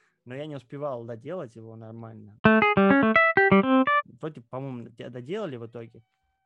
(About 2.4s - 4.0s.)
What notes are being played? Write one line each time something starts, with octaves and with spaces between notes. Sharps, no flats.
A3
G#4
G3
C#4
A3
E5
G4
G3
C4
D5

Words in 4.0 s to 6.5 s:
Вроде, по-моему, доделали в итоге,